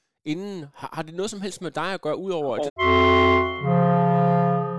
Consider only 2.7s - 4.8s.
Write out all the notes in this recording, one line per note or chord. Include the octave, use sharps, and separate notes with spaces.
F2 F#4 E5 C6
C#3 F3